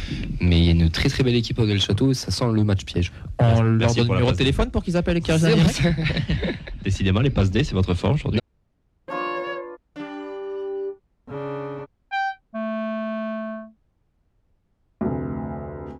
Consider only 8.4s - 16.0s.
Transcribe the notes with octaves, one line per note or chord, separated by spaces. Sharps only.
D4 F4 B4 C#5
G3 D4
C#3 D4
G5
A3
F1 D2